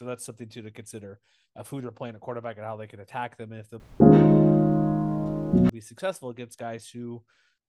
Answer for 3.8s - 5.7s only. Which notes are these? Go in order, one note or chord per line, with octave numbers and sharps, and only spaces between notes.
D#3 G#3 C#4 F4
B2 F#3